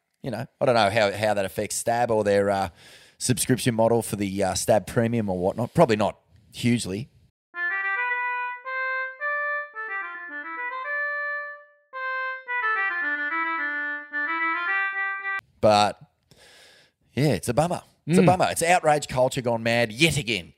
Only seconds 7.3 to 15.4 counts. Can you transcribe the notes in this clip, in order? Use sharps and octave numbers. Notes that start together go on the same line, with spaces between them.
F4
G4
G4
B4
B4
C5
D5
A4
G4
F4
F4
D4
E4
B4
C5
D5
C5
B4
A4
G4
F4
D4
D4
E4
E4
D4
D4
E4
E4
F4
G4
G4
G4